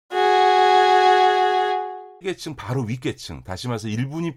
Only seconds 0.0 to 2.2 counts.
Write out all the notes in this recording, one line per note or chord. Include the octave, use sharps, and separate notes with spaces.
F#4 G#4